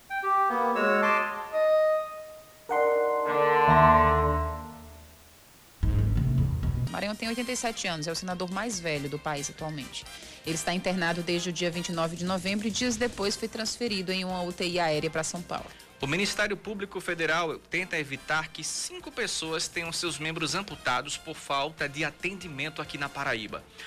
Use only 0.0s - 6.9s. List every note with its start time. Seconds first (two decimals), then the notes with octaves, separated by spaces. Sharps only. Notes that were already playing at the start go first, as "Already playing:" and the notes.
0.10 G5
0.23 G4
0.49 A#3 B3
0.75 G#3 F#4 C#5 E6
1.02 D#5 A5 C6 D6
1.53 D#5
2.69 D4 D#4 G4 A#4 F#5 C6
3.27 D3 A#3 D5 A5
3.68 D#2 E5 A#5 C6 A#6
5.83 G#2
5.99 F#1
6.15 A2 C3
6.38 E2
6.63 B2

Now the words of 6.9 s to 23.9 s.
Maranhão tem 87 anos, é o senador mais velho do país atualmente. Ele está internado desde o dia 29 de novembro e dias depois foi transferido em uma UTI aérea para São Paulo. O Ministério Público Federal tenta evitar que cinco pessoas tenham seus membros amputados por falta de atendimento aqui na Paraíba.